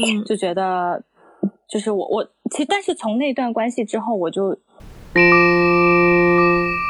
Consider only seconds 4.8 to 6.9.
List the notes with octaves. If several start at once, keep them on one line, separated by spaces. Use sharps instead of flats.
F3 A#6 D7 E7
D6
D6